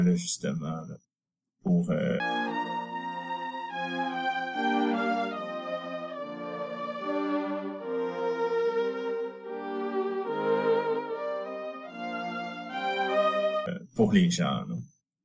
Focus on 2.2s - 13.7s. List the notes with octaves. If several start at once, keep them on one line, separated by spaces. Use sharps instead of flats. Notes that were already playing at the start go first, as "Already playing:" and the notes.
Already playing: F3 A#3 D4 G#5
A#5
F3 C4 A#5
F3 C4 G#5
G5
G3 A#3 D4 G5
F5
F3 C4 D#5
D3 F3 A#3 D5
G3 D4
F3 C4 A#4
G3 C4
G3 A#3 D4 G4
D#3 G#3 C4 A#4
G3 C4 D5
D#5
F3 A#3 D4 F5
G3 C4 G5
D#5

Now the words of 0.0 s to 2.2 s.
là justement pour